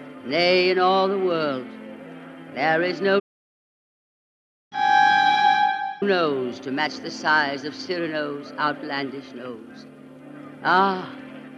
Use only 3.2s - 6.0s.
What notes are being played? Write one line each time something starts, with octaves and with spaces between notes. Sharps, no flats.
G5 G#5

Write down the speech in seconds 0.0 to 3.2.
nay, in all the world, there is no